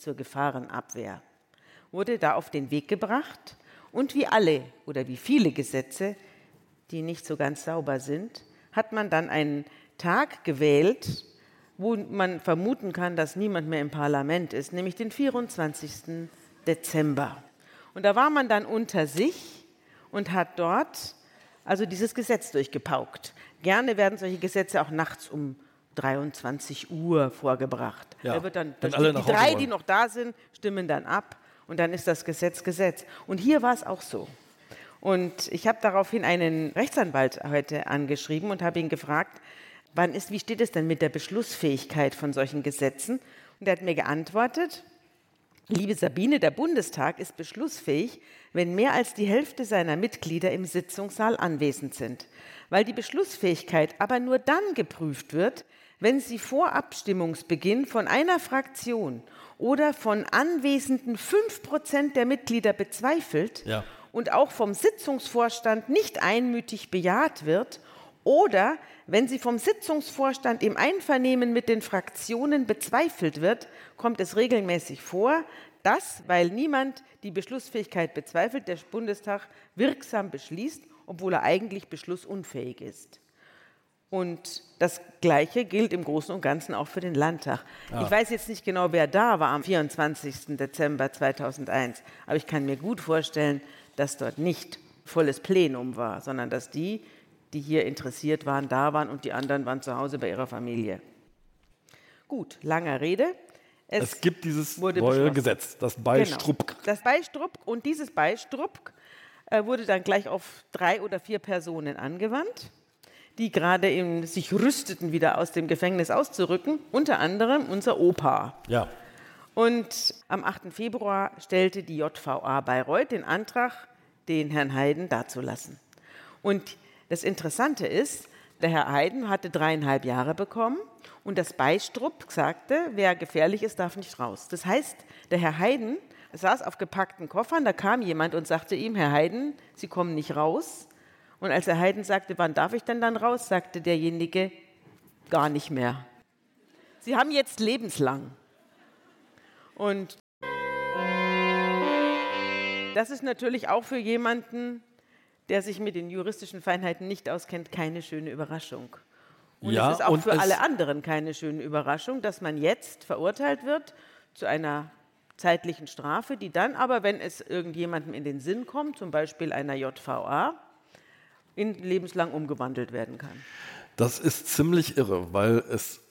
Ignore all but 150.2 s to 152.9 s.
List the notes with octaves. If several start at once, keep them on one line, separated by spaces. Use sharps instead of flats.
C#2 B4 C5
F#3 F4
C#3 D4
G2 C4